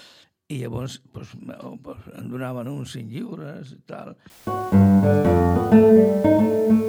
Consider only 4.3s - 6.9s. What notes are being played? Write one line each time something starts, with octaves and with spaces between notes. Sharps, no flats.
F#4
G2
D3
F2
B3
A3
G3
D#4
A3
A3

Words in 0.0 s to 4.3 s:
I llavors pues, pues, em donaven uns 5 lliures i tal.